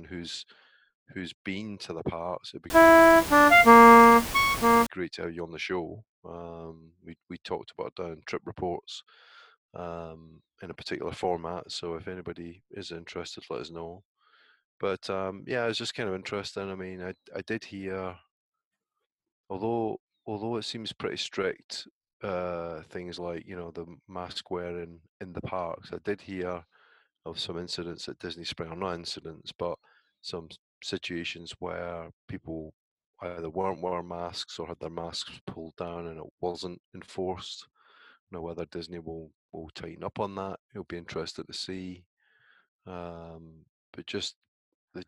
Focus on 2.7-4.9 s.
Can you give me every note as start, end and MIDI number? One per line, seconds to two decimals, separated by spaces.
2.74 3.18 64
3.31 3.47 62
3.51 3.61 77
3.66 4.17 58
4.35 4.53 85
4.62 4.81 58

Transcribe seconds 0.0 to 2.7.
who's who's been to the parks, it'd be